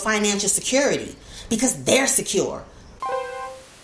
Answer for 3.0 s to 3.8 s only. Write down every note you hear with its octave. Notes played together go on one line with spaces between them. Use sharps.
B4 C5 G5 C6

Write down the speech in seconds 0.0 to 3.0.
financial security because they're secure.